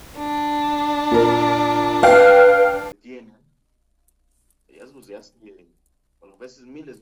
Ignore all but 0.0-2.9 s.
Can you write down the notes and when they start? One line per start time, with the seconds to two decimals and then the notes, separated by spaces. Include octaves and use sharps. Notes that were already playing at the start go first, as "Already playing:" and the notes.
0.17 D4
1.11 A#2 A#4
2.03 B4 F5 G5